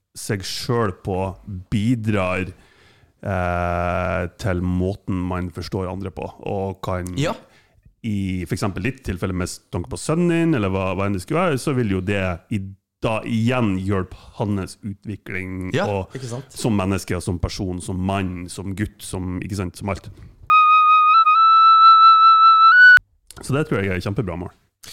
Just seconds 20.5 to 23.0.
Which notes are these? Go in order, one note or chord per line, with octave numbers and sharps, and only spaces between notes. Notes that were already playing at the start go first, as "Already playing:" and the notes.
Already playing: D#6
E6
D#6
E6
F#6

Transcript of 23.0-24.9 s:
Så det tror jeg er et kjempebra mål.